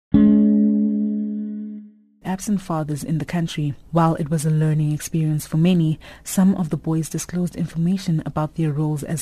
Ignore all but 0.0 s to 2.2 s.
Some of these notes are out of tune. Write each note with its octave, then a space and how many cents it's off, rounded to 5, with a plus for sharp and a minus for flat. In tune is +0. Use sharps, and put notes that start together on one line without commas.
G#3 +35 C#4 +40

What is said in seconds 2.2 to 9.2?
absent fathers in the country. While it was a learning experience for many, some of the boys disclosed information about their roles as